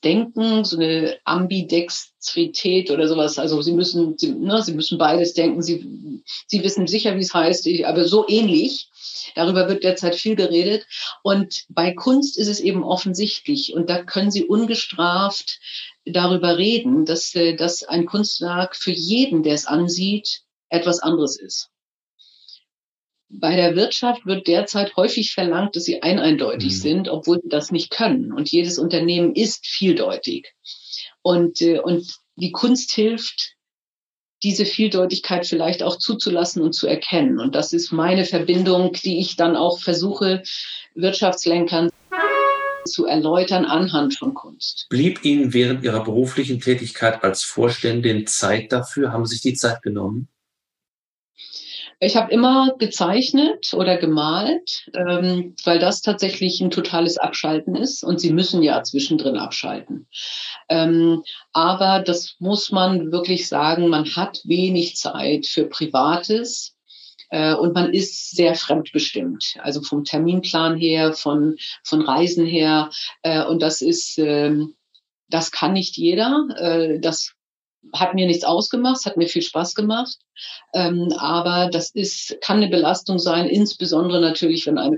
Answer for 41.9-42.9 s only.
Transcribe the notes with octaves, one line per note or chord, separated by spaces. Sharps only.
F#4
E4
G#4
C#5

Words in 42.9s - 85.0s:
zu erläutern anhand von Kunst. Blieb Ihnen während Ihrer beruflichen Tätigkeit als Vorständin Zeit dafür? Haben Sie sich die Zeit genommen? Ich habe immer gezeichnet oder gemalt, ähm, weil das tatsächlich ein totales Abschalten ist und sie müssen ja zwischendrin abschalten. Ähm, aber das muss man wirklich sagen, man hat wenig Zeit für Privates äh, und man ist sehr fremdbestimmt, also vom Terminplan her, von, von Reisen her. Äh, und das ist, ähm, das kann nicht jeder. Äh, das hat mir nichts ausgemacht, es hat mir viel Spaß gemacht. Ähm, aber das ist, kann eine Belastung sein, insbesondere natürlich, wenn eine